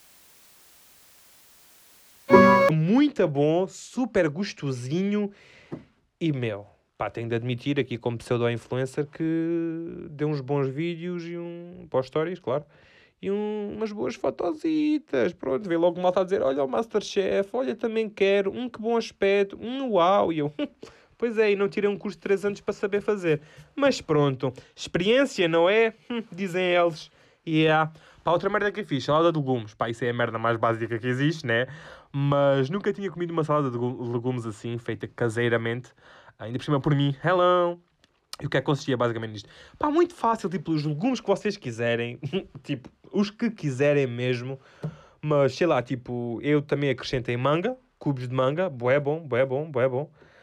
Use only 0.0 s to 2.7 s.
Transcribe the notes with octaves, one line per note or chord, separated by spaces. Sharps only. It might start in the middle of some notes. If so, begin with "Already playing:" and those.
B2 G3 C#5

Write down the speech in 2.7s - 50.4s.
muito bom, super gostosinho e, meu, pá, tenho de admitir aqui como pseudo-influencer que deu uns bons vídeos e um pós-stories, claro, e um, umas boas fotositas. Pronto, vê logo mal está a dizer: olha o Masterchef, olha também quero, um que bom aspecto, um uau. E eu, pois é, e não tirei um curso de 3 anos para saber fazer. Mas pronto, experiência, não é? Hum, dizem eles. E yeah. Pá, outra merda que eu fiz, salada de legumes. Pá, isso é a merda mais básica que existe, né? Mas nunca tinha comido uma salada de legumes assim, feita caseiramente. Ainda por cima por mim. Hello! E o que é que consistia basicamente nisto? Pá, muito fácil, tipo, os legumes que vocês quiserem, tipo, os que quiserem mesmo, mas sei lá, tipo, eu também acrescentei manga, cubos de manga, boé bom, boé bom, boé bom.